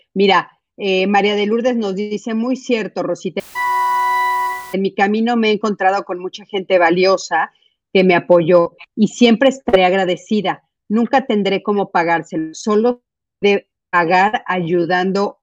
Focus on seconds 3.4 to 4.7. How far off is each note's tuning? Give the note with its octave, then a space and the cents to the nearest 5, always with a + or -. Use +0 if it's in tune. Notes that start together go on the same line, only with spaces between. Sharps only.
F#4 +0 B5 +0